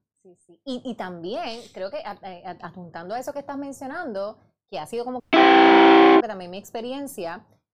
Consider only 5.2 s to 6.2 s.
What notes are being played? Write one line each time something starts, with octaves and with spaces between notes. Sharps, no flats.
E4 G4